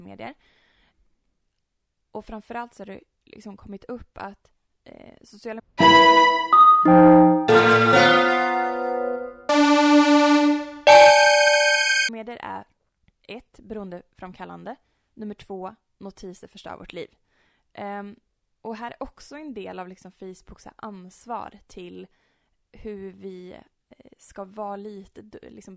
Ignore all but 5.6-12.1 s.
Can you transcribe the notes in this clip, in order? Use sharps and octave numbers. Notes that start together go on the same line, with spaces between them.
E4 B4 B5
D#6
F3 D#4 G5
A2 A4 F5 A6
B3 F4 C5 C#5 A#5
D4
D5 G#5 A5 G6 C#7 D#7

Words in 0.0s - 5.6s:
medier. Och framförallt så har det liksom kommit upp att eh, sociala